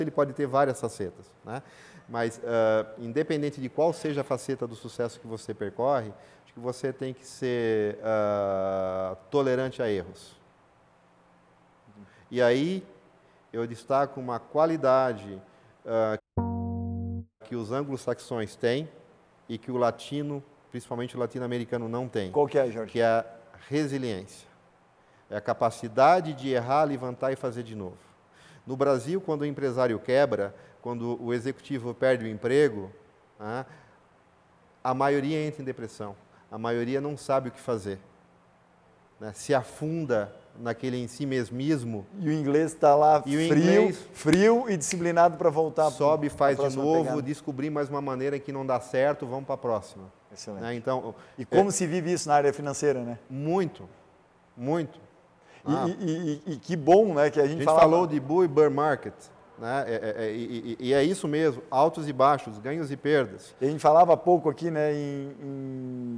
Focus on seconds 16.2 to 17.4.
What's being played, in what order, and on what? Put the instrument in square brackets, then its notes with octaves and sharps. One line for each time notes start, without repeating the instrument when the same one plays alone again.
[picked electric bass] F#2 A#3